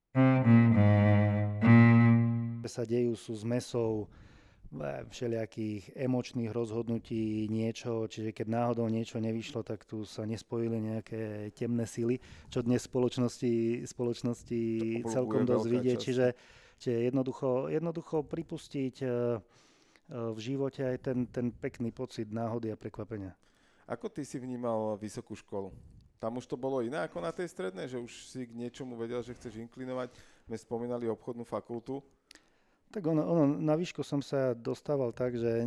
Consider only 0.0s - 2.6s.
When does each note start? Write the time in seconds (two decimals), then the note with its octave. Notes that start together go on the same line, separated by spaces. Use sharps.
0.15 C3
0.45 A#2
0.74 G#2
1.62 A#2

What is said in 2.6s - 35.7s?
sa dejú, sú zmesou eh, všelijakých emočných rozhodnutí, niečo, čiže keď náhodou niečo nevyšlo, tak tu sa nespojili nejaké temné sily, čo dnes spoločnosti, spoločnosti celkom dosť vidie. Čiže, čiže jednoducho, jednoducho pripustiť eh, eh, v živote aj ten, ten pekný pocit náhody a prekvapenia. Ako ty si vnímal vysokú školu? Tam už to bolo iné ako na tej strednej, že už si k niečomu vedel, že chceš inklinovať. My spomínali obchodnú fakultu. Tak ono, ono, na výšku som sa dostával tak, že